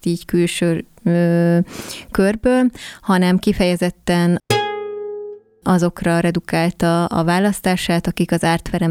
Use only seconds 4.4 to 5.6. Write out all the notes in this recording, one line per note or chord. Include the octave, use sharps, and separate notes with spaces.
G#4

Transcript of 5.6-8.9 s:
azokra redukálta a választását, akik az ártverem